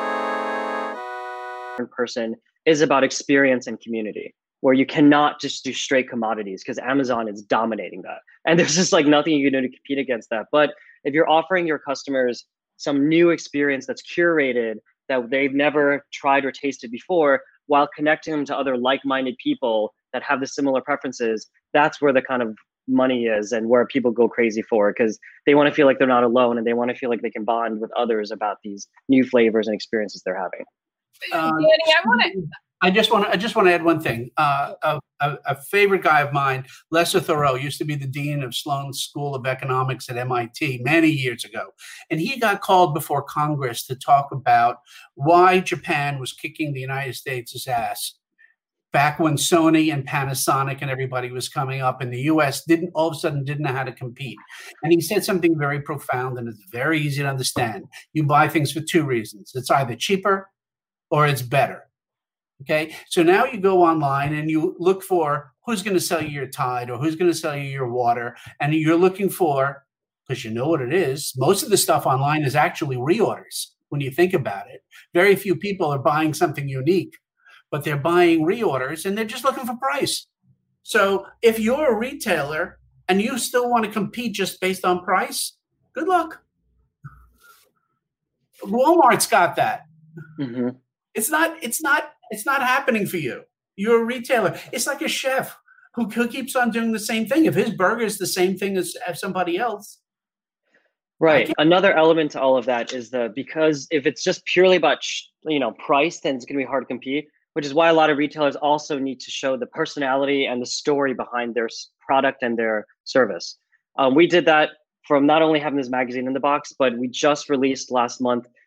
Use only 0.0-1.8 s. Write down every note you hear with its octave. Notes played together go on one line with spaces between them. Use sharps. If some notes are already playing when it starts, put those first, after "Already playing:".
Already playing: A3 C4 D#4 G#4 C#5
F#4 B4 D#5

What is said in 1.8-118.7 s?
in person, is about experience and community. Where you cannot just do straight commodities because Amazon is dominating that, and there's just like nothing you can do to compete against that. But if you're offering your customers some new experience that's curated that they've never tried or tasted before while connecting them to other like-minded people that have the similar preferences that's where the kind of money is and where people go crazy for because they want to feel like they're not alone and they want to feel like they can bond with others about these new flavors and experiences they're having. Uh, Danny, I want to I just want to I just want to add one thing. Uh, a, a, favorite guy of mine, Lester Thurow, used to be the dean of Sloan School of Economics at MIT many years ago, and he got called before Congress to talk about why Japan was kicking the United States' ass back when Sony and Panasonic and everybody was coming up, and the U.S. didn't all of a sudden didn't know how to compete. And he said something very profound, and it's very easy to understand. You buy things for two reasons: it's either cheaper or it's better Okay. So now you go online and you look for who's going to sell you your Tide or who's going to sell you your water. And you're looking for, because you know what it is, most of the stuff online is actually reorders when you think about it. Very few people are buying something unique, but they're buying reorders and they're just looking for price. So if you're a retailer and you still want to compete just based on price, good luck. Walmart's got that. Mm-hmm. It's not. It's not it's not happening for you. You're a retailer. It's like a chef who, who keeps on doing the same thing. If his burger is the same thing as, as somebody else. Right. Another element to all of that is the because if it's just purely about you know price, then it's going to be hard to compete. Which is why a lot of retailers also need to show the personality and the story behind their product and their service. Um, we did that from not only having this magazine in the box, but we just released last month